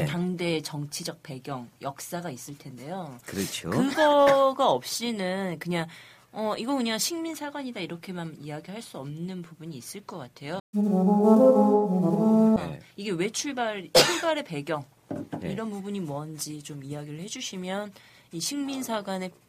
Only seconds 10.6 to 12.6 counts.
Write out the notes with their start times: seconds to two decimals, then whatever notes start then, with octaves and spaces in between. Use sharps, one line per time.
10.74 G#3
10.84 G#3
10.89 F#3
11.05 G#3
11.22 A3
11.38 C4
11.54 G#3
11.85 F#3
12.01 E3
12.11 G#3
12.17 A3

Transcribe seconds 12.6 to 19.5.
네. 이게 왜 출발, 출발의 배경, 네. 이런 부분이 뭔지 좀 이야기를 해주시면 이 식민사관의